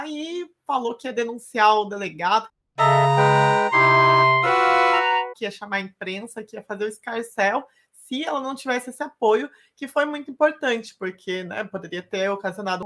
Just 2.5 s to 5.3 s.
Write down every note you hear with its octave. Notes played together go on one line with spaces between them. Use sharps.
C#3 A4 D#5 E5 A#5
G#3 B4 G5
C3 D#4 E4 G4 C6
F4 F#4 B4 F5 E6
F#5 A#5